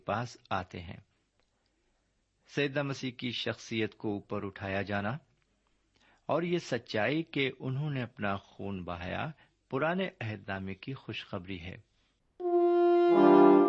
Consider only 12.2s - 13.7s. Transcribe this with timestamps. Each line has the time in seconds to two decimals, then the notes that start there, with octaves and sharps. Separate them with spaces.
12.43 F4
13.10 E3 G3 D4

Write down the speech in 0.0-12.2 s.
پاس آتے ہیں۔ سیدہ مسیح کی شخصیت کو اوپر اٹھایا جانا اور یہ سچائی کہ انہوں نے اپنا خون بہایا، پرانے عہد نامے کی خوشخبری ہے۔